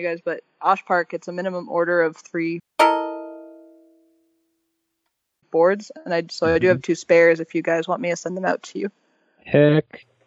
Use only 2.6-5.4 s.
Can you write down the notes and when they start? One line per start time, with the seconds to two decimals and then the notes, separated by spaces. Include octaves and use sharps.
2.79 E4 A4 A#4 D#5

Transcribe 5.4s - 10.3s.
boards, and I so I do have two spares. If you guys want me to send them out to you, Heck